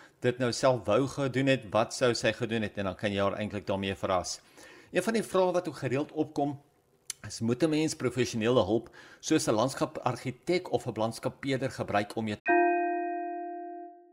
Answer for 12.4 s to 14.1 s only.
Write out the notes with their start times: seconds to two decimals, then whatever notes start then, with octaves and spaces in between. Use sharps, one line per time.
12.46 D#4 F4 F5 G6 A#6 D#7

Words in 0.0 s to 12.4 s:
dit nou self wou gedoen het, wat sou sy gedoen het en dan kan jy haar eintlik daarmee verras. Een van die vrae wat ook gereeld opkom As moet 'n mens professionele hulp soos 'n landskapargitek of 'n landskappeerder gebruik om jou